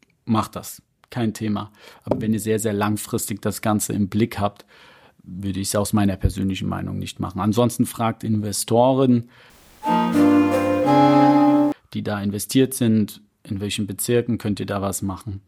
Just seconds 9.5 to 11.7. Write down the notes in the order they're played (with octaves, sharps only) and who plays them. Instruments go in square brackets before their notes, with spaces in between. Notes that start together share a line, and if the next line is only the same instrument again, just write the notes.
[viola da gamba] F3 A#3 D#4 [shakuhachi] A5
[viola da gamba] G2 F4 [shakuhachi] D4
[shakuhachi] C5
[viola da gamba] C#3 C4 G#4 [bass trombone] D4 [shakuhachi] G#5